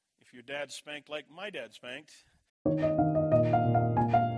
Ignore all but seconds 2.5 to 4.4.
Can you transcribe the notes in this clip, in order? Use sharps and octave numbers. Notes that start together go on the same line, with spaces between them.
D#3 C#5
D#5
D#3 F5
D#5
A#2 D#5
F5
A#2
F5
A#2 G#5
F5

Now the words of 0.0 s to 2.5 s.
if your dad spanked like my dad spanked,